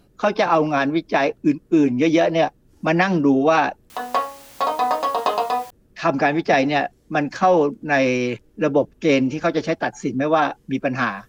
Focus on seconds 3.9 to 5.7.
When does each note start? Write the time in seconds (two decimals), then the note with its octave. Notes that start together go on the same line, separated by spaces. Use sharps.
3.97 B3
4.14 C#4
4.61 C#4
4.67 D#4
4.79 B3
4.91 D#4
5.03 C#4
5.15 A#3
5.26 G#3
5.38 A#3
5.50 B3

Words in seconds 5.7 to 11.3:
ทำการวิจัยเนี่ยมันเข้าในระบบเกณฑ์ที่เขาจะใช้ตัดสินไม่ว่ามีปัญหา